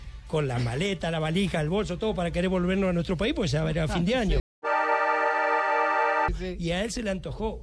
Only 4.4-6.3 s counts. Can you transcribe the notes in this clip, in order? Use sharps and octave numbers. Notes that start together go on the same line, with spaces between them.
D#4 G4 A#4 D5 A5